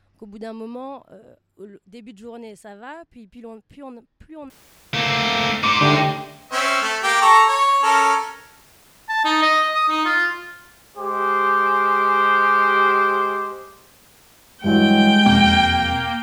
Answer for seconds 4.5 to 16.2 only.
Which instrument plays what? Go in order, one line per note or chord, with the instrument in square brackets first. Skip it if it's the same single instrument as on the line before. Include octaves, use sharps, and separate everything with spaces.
[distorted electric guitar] A3 C4 [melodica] A#3
[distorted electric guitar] D#4 C5 [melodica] C6 [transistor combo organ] D6
[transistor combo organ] D3 [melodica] A3 G4 G5
[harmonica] C4 C#4 E5
A3
A#3 G4 G5
A4 A#5 C#6
C#5
C#4 A4 A#4
[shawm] A5
D#4
D#5
D#6
D#4
F4
[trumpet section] G#3 G4 C5
[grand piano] G2 E3 F#3 [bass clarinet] G#3 [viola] G5
[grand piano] E1 F2 [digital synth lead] A#3